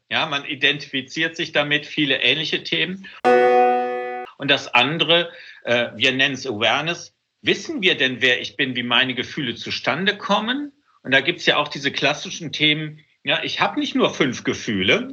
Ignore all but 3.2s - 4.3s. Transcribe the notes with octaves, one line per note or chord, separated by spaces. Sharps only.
B3 F#4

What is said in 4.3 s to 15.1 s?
Und das andere, äh, wir nennen es Awareness, wissen wir denn, wer ich bin, wie meine Gefühle zustande kommen? Und da gibt's ja auch diese klassischen Themen, ja, ich habe nicht nur fünf Gefühle,